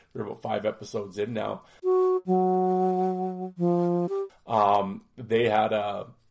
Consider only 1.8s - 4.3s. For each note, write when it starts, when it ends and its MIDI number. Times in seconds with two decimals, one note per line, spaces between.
1.84 2.17 66
2.26 3.45 54
3.58 4.06 53
4.09 4.22 67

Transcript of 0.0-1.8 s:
They're about five episodes in now.